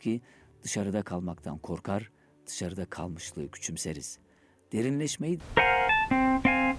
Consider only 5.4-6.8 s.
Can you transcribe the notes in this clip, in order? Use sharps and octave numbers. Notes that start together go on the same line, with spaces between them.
A#4 C5 F5 F#5 G#5
A5
C4
C4 F5 G#5